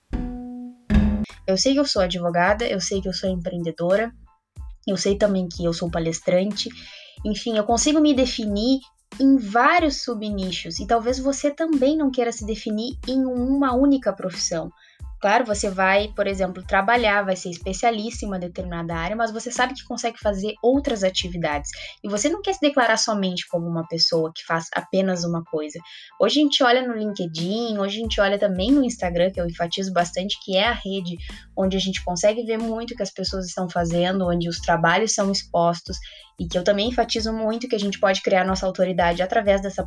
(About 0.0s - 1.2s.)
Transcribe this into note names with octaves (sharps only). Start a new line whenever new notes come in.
B3
D2 G#3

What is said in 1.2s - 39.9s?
Eu sei que eu sou advogada, eu sei que eu sou empreendedora, eu sei também que eu sou palestrante. Enfim, eu consigo me definir em vários subnichos e talvez você também não queira se definir em uma única profissão. Claro, você vai, por exemplo, trabalhar, vai ser especialista em uma determinada área, mas você sabe que consegue fazer outras atividades. E você não quer se declarar somente como uma pessoa que faz apenas uma coisa. Hoje a gente olha no LinkedIn, hoje a gente olha também no Instagram, que eu enfatizo bastante, que é a rede onde a gente consegue ver muito o que as pessoas estão fazendo, onde os trabalhos são expostos, e que eu também enfatizo muito que a gente pode criar nossa autoridade através dessa